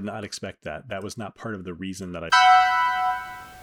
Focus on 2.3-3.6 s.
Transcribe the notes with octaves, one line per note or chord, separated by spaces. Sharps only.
F#5 B5 E6 G6